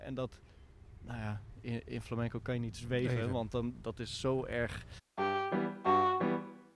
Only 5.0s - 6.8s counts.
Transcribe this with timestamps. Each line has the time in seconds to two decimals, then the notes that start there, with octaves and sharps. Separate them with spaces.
5.18 G2 G4
5.51 E3 G3 B3
5.86 G2 F#4
6.20 E3 G3 B3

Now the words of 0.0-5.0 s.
En dat, nou ja, in, in flamenco kan je niet zweven, want dan, dat is zo erg